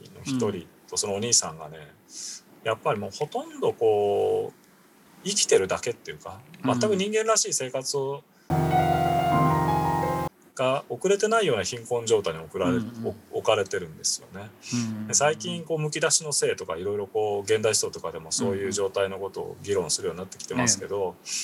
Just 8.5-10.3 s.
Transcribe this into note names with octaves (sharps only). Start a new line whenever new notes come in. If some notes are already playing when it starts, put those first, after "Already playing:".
Already playing: F2 C3 D#3 F#5
F#5
F5
F5
F5
F5
F2 C3 D#3 C6
A#5
G#5
A#5
C5